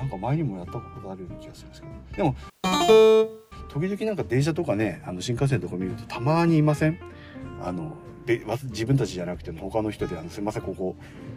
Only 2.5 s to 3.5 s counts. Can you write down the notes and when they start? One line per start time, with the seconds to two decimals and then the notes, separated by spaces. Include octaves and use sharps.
2.64 F#3
2.72 D4
2.80 F4
2.89 A3